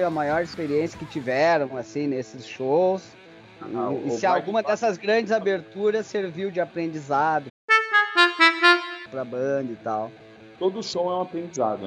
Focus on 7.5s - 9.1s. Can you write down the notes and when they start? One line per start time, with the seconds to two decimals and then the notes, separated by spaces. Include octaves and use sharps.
7.70 A4
7.93 G#4
8.17 F4
8.40 E4
8.63 F4